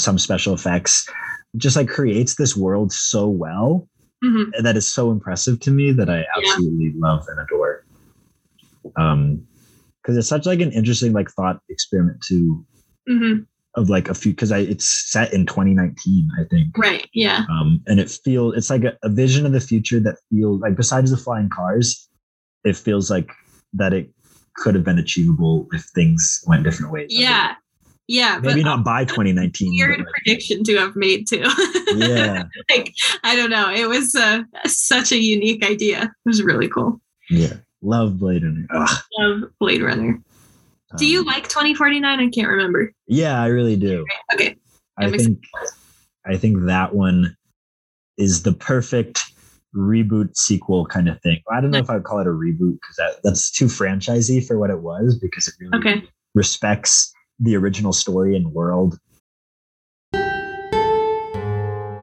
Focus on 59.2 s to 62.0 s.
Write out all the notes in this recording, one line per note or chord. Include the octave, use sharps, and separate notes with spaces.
G4
A4
G#2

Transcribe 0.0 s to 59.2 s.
some special effects just like creates this world so well mm-hmm. that is so impressive to me that I absolutely yeah. love and adore. Um, because it's such like an interesting like thought experiment too. Mm-hmm. Of like a few, because I it's set in 2019, I think. Right. Yeah. Um, and it feels it's like a, a vision of the future that feels like besides the flying cars, it feels like that it could have been achievable if things went different ways. Yeah. Yeah, maybe not by 2019. Weird prediction to have made too. yeah, like I don't know. It was uh, such a unique idea. It was really cool. Yeah, love Blade Runner. Ugh. Love Blade Runner. Do you um, like 2049? I can't remember. Yeah, I really do. Okay. I think I think that one is the perfect reboot sequel kind of thing. I don't know if I would call it a reboot because that, that's too franchisey for what it was because it really okay. respects the original story and world